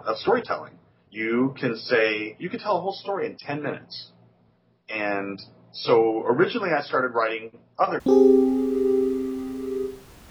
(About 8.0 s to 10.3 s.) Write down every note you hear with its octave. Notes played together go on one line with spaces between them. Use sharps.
C4 G4 G#4